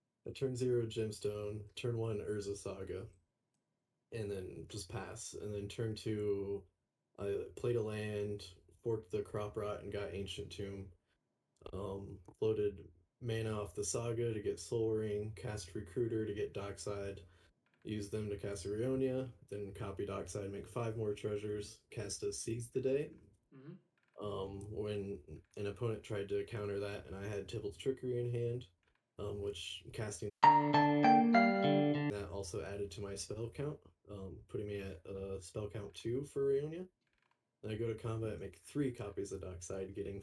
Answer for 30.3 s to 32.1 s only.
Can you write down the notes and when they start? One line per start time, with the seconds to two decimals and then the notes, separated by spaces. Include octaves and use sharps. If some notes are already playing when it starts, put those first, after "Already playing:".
30.44 D3 A#5
30.74 D3 A5
31.04 A#3 G5
31.34 G3 F5
31.64 D3
31.95 D3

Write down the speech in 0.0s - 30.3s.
A turn zero gemstone, turn one Urza's Saga, and then just pass. And then turn two, I played a land, forked the crop rot, and got ancient tomb. Um, floated mana off the saga to get Sol Ring, cast recruiter to get dockside, use them to cast Ionia, then copy dockside, make five more treasures, cast a seize the day. Mhm. Um, when an opponent tried to counter that, and I had Tibalt's Trickery in hand, um, which casting